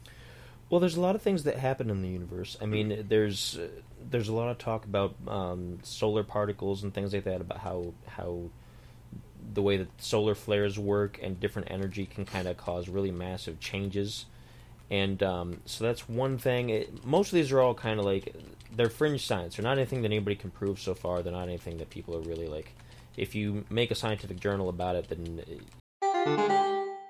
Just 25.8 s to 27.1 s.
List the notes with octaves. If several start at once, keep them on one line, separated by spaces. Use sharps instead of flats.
G4
F4
D3
G#3
G4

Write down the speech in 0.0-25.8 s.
Well, there's a lot of things that happen in the universe. I mean, there's there's a lot of talk about um, solar particles and things like that about how how the way that solar flares work and different energy can kind of cause really massive changes. And um, so that's one thing. It, most of these are all kind of like they're fringe science. They're not anything that anybody can prove so far. They're not anything that people are really like. If you make a scientific journal about it, then